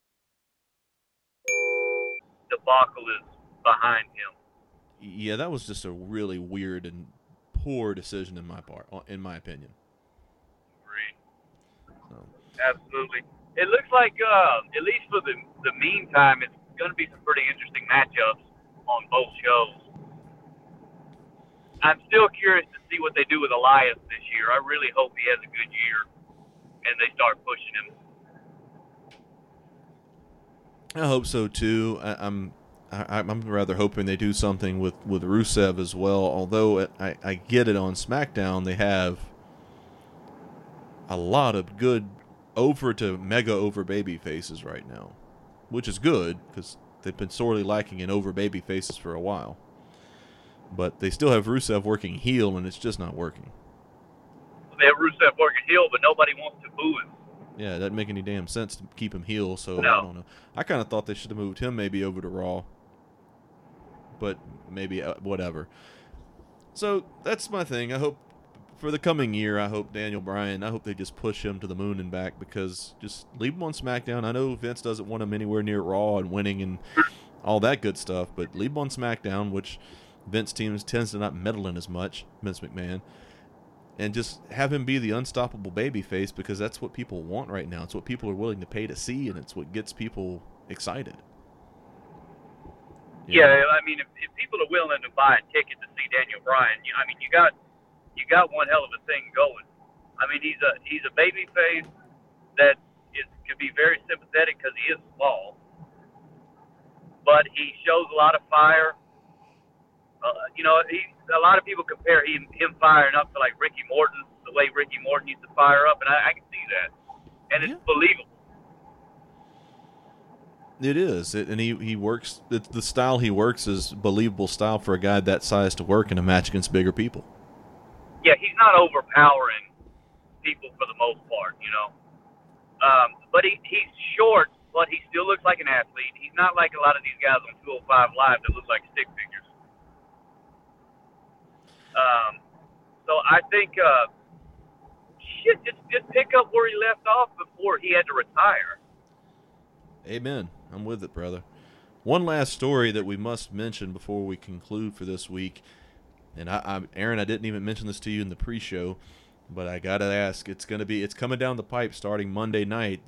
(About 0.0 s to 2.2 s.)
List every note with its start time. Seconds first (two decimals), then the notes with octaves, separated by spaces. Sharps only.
1.48 F#4 G#4 B4 D7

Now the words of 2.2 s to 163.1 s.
debacle is behind him. Yeah, that was just a really weird and poor decision in my part, uh, in my opinion. Agreed. So, Absolutely. It looks like, uh, at least for the the meantime, it's going to be some pretty interesting matchups on both shows. I'm still curious to see what they do with Elias this year. I really hope he has a good year and they start pushing him. I hope so too. I, I'm I, I'm rather hoping they do something with with Rusev as well. Although I I get it on SmackDown, they have a lot of good over to mega over baby faces right now, which is good because they've been sorely lacking in over baby faces for a while. But they still have Rusev working heel, and it's just not working. They have Rusev working heel, but nobody wants to boo him. Yeah, it doesn't make any damn sense to keep him heel. So No. I don't know. I kind of thought they should have moved him maybe over to Raw, but maybe uh, whatever. So that's my thing. I hope for the coming year, I hope Daniel Bryan. I hope they just push him to the moon and back because just leave him on SmackDown. I know Vince doesn't want him anywhere near Raw and winning and all that good stuff, but leave him on SmackDown, which Vince teams tends to not meddle in as much. Vince McMahon and just have him be the unstoppable babyface because that's what people want right now. It's what people are willing to pay to see, and it's what gets people excited. You Yeah, know? I mean, if, if people are willing to buy a ticket to see Daniel Bryan, you, I mean, you got you got one hell of a thing going. I mean, he's a he's a baby face that is could be very sympathetic because he is small, but he shows a lot of fire. Uh, you know, he a lot of people compare him him firing up to like Ricky Morton, the way Ricky Morton used to fire up, and I, I can see that, and it's Yeah. believable. It is, it, and he he works. It's the style he works is believable style for a guy that size to work in a match against bigger people. yeah, he's not overpowering people for the most part, you know. Um, but he, he's short, but he still looks like an athlete. He's not like a lot of these guys on 205 Live that look like stick figures. Um, so I think, uh, shit, just, just pick up where he left off before he had to retire. Amen. I'm with it, brother. One last story that we must mention before we conclude for this week, and I, I Aaron, I didn't even mention this to you in the pre-show, but I gotta ask. It's gonna be, it's coming down the pipe starting Monday night.